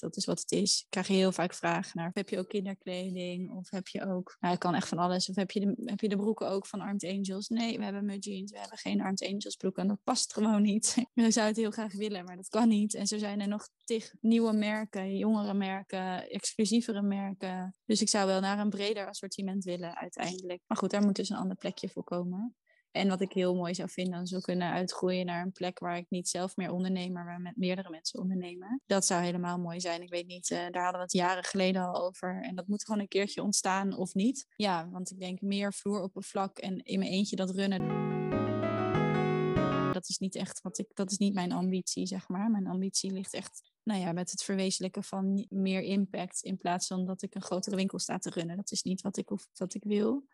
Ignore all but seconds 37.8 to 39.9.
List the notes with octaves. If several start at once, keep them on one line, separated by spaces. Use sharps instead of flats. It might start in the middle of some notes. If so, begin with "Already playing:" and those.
Already playing: D#3 G#3 B3 F#4
G#4
F#4
A2 G#3 C#4 D#4
D#4
E4
F#4
D#3 G#3 B3 G#4
F#4
C#3 F#3 A3 D#4
C#4